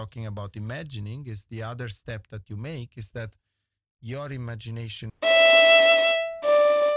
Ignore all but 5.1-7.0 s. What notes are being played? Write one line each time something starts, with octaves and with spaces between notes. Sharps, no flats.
E5
D5